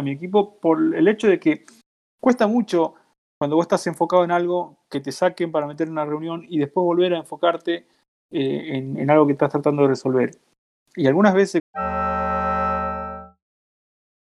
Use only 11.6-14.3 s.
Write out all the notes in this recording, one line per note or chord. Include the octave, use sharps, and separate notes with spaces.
D#2 F#3 A4 D#5 G5 E6